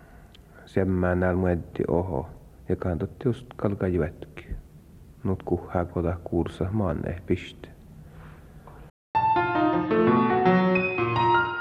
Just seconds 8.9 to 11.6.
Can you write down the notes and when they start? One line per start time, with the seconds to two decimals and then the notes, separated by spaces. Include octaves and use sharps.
9.15 A5
9.36 F4
9.55 D#4
9.73 F3
9.91 A3
10.07 B2
10.30 F#4
10.46 F#3
10.75 D#7
10.98 A#2
11.16 A#5
11.34 F6